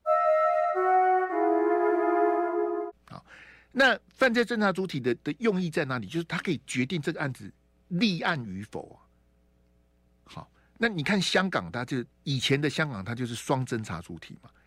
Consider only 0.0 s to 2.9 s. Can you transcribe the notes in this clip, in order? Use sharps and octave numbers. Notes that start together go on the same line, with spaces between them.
D#5 F5 E6
F#4
E4 F4 G#4